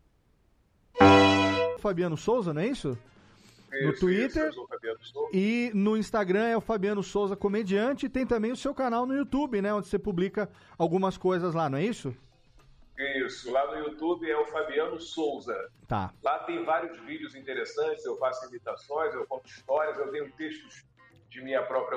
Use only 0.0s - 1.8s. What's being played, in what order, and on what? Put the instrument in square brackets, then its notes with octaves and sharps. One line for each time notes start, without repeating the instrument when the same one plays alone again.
[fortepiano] G2 [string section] B4 E5